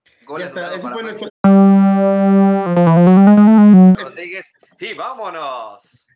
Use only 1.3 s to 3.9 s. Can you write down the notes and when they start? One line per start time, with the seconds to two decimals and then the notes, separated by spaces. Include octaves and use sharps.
1.44 G3
2.66 F3
2.76 F3
2.87 E3
2.97 F3
3.07 F#3
3.17 G3
3.27 G#3
3.37 G#3
3.47 A3
3.58 G#3
3.73 F#3